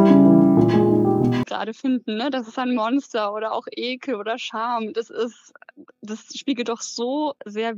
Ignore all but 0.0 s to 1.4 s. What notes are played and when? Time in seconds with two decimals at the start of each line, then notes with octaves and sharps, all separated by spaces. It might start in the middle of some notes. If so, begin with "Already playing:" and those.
Already playing: G3 E4
0.10 C#3
0.25 E3
0.41 E3
0.57 A#2
0.73 G#3
0.89 D#4
1.05 G4
1.20 B2